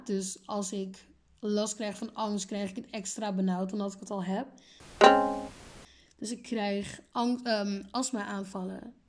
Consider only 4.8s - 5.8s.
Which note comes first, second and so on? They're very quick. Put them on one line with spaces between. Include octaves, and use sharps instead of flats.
G#3 C4 C#4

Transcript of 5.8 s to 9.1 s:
Dus ik krijg um, astma-aanvallen,